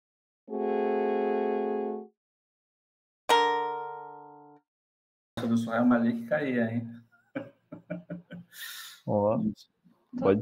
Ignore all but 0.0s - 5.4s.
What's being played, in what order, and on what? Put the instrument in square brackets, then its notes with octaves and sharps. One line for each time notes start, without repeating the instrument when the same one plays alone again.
[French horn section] A3 C4 F#4 G#4
[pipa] D3 A#4